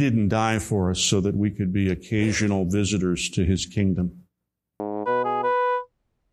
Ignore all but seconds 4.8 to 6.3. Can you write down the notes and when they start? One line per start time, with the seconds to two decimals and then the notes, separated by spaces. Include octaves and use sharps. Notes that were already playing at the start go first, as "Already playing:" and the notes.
Already playing: G#2
5.06 B2 B4
5.25 G#4
5.44 B4